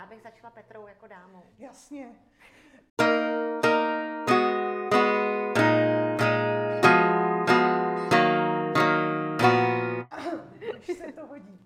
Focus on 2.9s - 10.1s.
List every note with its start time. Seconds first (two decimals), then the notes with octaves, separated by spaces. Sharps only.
2.99 A#3 D#4 A#4
3.63 A#3 D#4 A#4
4.27 G#3 B3 F#4
4.91 G#3 B3 F#4
5.55 A#2 G#3 D#4
6.19 A#2 G#3 D#4
6.83 F3 G#3 B3 F#4
7.47 F3 G#3 B3 F#4
8.11 D#3 F#3 A#3
8.75 D#3 F#3 A#3
9.39 A#2 F3 B3 F#4